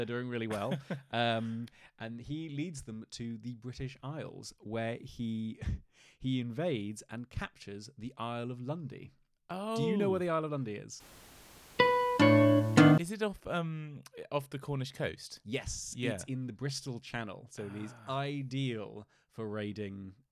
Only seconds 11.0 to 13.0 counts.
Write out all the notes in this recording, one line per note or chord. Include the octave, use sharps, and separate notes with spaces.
B4
A2 D4 C#5
D#3 B3 D4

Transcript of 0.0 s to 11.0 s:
They're doing really well, um, and he leads them to the British Isles, where he he invades and captures the Isle of Lundy. Oh, Do you know where the Isle of Lundy is?